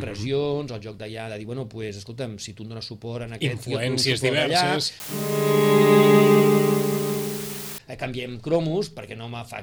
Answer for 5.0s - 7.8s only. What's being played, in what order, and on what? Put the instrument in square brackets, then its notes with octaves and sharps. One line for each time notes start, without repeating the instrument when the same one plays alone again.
[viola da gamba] D3 G3 G#3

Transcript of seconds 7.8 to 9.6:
eh, canviem cromos, perquè no me fa...